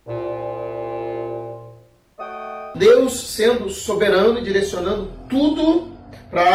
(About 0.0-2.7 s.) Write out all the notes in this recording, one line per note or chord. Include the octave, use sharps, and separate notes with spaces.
C2 A#2
A3 F#4 D#5 G5 D#6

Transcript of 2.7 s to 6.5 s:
Deus sendo soberano e direcionando tudo para